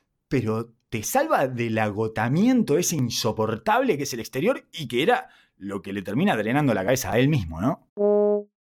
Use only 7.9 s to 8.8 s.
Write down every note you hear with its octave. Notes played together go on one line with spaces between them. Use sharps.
G#3